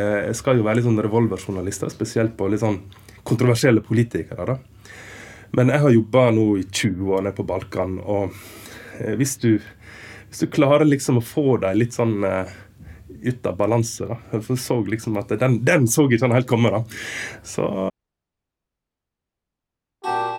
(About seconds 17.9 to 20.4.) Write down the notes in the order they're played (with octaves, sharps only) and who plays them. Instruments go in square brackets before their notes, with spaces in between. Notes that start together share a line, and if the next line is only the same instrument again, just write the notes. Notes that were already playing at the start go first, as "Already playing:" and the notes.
[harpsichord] A#2 F#4 [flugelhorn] G4 [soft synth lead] A5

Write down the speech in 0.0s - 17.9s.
skal jo være litt sånn revolverjournalister, spesielt på litt sånn kontroversielle politikere. da. Men jeg har jobba nå i 20 år nede på Balkan, og hvis du, hvis du klarer liksom å få dem litt sånn ut av balanse. da. For så liksom at den, den så ikke han helt komme. da. Så,